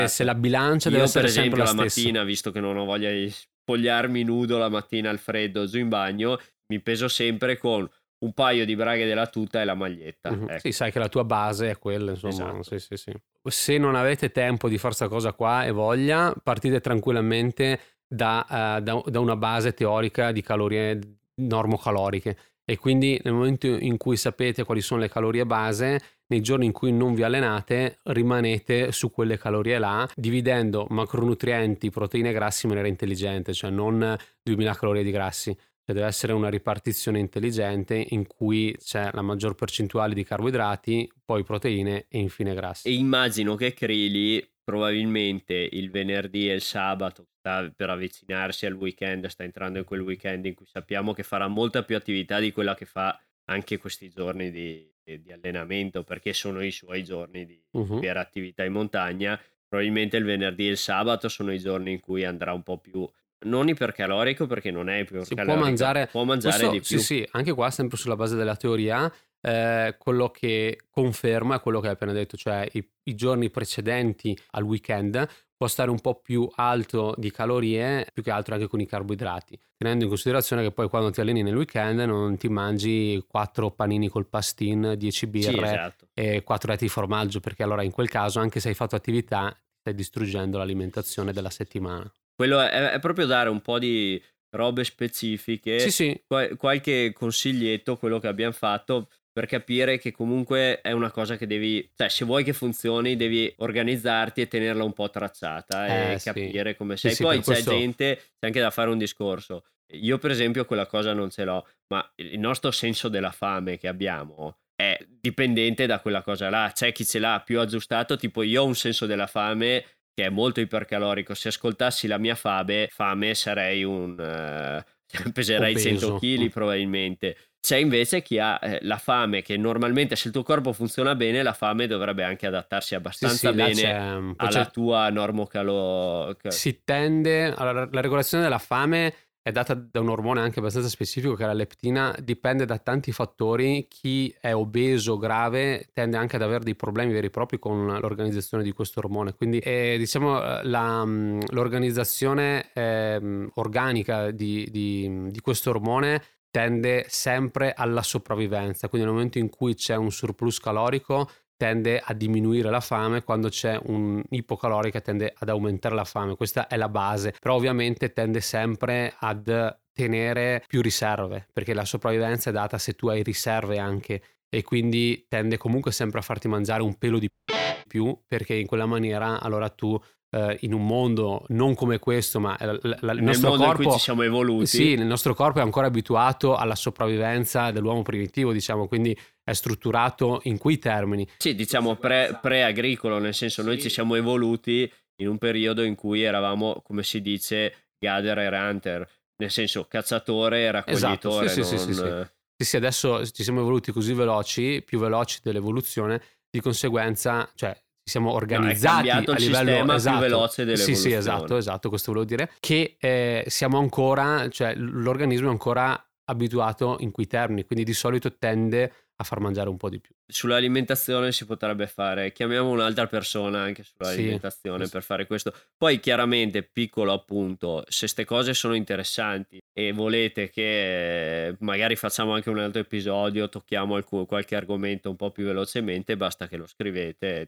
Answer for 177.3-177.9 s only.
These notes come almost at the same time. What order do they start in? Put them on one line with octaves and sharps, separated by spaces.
A4 E5 C5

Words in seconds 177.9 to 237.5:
più perché in quella maniera allora tu eh, in un mondo non come questo, ma la, la, il nostro corpo, ci siamo evoluti. Sì, il nostro corpo è ancora abituato alla sopravvivenza dell'uomo primitivo, diciamo, quindi è strutturato in quei termini. Sì, diciamo pre, pre-agricolo, nel senso noi ci siamo evoluti in un periodo in cui eravamo, come si dice, gatherer hunter, nel senso cacciatore e raccoglitore. Esatto, sì, non... sì, sì, sì. Sì, sì, adesso ci siamo evoluti così veloci, più veloci dell'evoluzione, di conseguenza, cioè ci siamo organizzati no, a livello esatto, più veloce dell'evoluzione. Sì, sì, esatto, esatto, questo volevo dire. Che eh, siamo ancora, cioè l'organismo è ancora abituato in quei termini, quindi di solito tende a far mangiare un po' di più. Sull'alimentazione si potrebbe fare, chiamiamo un'altra persona anche sull'alimentazione sì. per fare questo. Poi chiaramente, piccolo appunto, se queste cose sono interessanti e volete che magari facciamo anche un altro episodio, tocchiamo alc- qualche argomento un po' più velocemente, basta che lo scrivete,